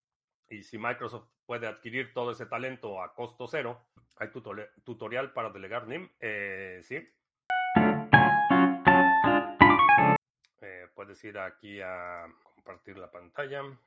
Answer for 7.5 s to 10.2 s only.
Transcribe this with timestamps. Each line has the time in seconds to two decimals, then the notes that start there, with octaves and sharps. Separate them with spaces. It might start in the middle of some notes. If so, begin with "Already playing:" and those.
Already playing: F#5
7.76 D3 F#3 A3 F4
8.13 D3 F#3 A3 F4 G#5
8.50 F#3 C#4 F4
8.87 F#3 C#4 F4 A5
9.24 G#3 D4 F4
9.61 G#3 D4 F4 B5
9.70 D6
9.79 C#6
9.89 G#5
9.98 C#3 F3 G#3 D4 A4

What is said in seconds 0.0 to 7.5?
Y si Microsoft puede adquirir todo ese talento a costo cero, hay tutorial para delegar NIM. Eh, sí,